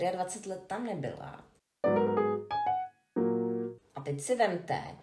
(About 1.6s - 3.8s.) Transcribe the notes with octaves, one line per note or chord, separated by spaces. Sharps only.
G#2 F#3 B3 D5
A#4
A#4
G#4
G#5
F#5
A#2 F#3 A#3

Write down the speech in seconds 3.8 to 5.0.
A teď si vemte,